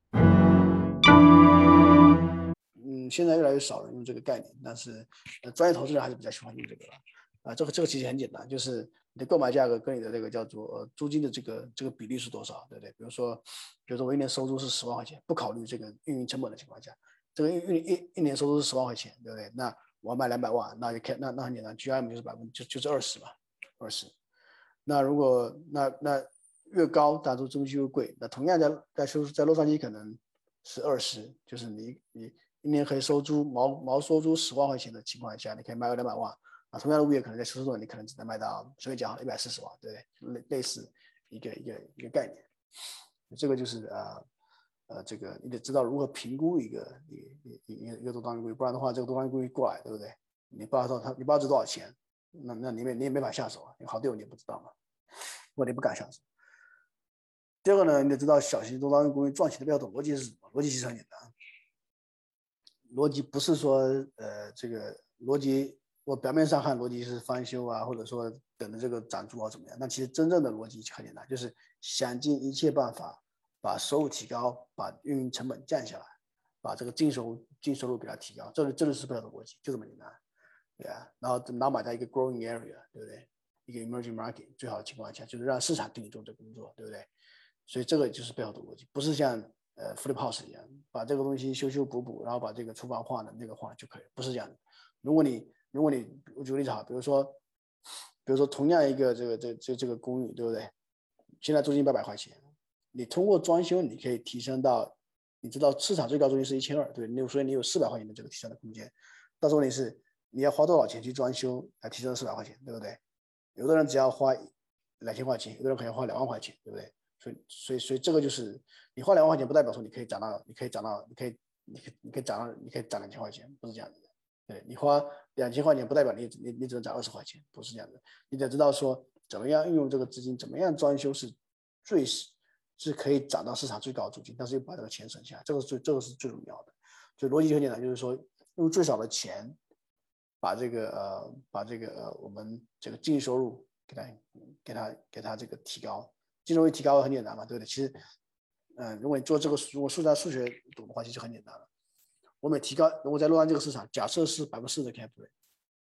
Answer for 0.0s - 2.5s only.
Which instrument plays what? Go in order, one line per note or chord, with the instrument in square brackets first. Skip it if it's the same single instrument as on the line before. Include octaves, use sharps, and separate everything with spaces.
[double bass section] F#1 E3
[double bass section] F2 E3 [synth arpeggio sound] D4 B5 D6